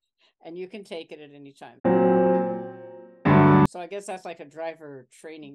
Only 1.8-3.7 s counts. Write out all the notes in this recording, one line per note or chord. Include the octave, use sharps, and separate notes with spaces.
A#2 F#3 C4
G2 D3 F#3 A3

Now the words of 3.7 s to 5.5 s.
So I guess that's like a driver training.